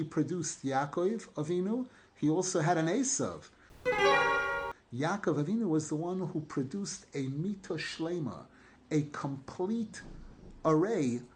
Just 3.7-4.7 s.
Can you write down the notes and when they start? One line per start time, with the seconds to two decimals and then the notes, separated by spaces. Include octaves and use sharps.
3.85 B4
3.92 G#4
3.98 G4
4.05 C#5
4.11 A#4